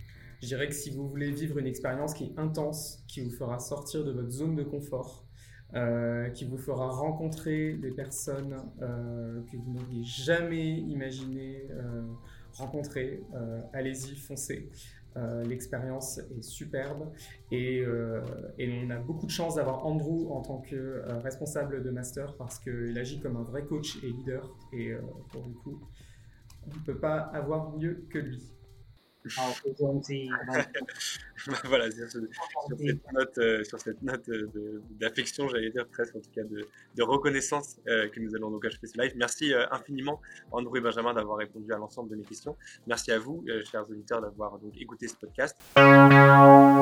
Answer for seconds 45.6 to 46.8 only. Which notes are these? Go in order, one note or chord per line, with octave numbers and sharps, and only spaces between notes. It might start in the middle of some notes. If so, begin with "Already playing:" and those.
C#3 C#4
C#3 C#4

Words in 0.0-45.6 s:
Je dirais que si vous voulez vivre une expérience qui est intense, qui vous fera sortir de votre zone de confort, euh, qui vous fera rencontrer des personnes euh, que vous n'auriez jamais imaginé euh, rencontrer, allez-y, foncez. Euh, l'expérience est superbe et, euh, et, on a beaucoup de chance d'avoir Andrew en tant que euh, responsable de master parce qu'il agit comme un vrai coach et leader et pour le coup on ne peut pas avoir mieux que lui. Ah, voilà, sur, cette note, euh, sur cette note euh, d'affection, j'allais dire presque, en tout cas de, de reconnaissance euh, que nous allons donc acheter ce live. Merci infiniment, Andrew et Benjamin, d'avoir répondu à l'ensemble de mes questions. Merci à vous, chers auditeurs, d'avoir donc écouté ce podcast.